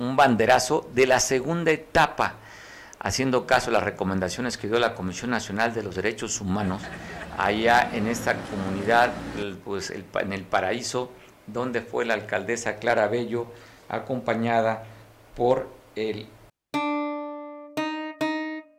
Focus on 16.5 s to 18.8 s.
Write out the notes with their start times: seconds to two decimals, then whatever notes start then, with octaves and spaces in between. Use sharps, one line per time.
16.74 D4
17.77 D#4
18.21 D#4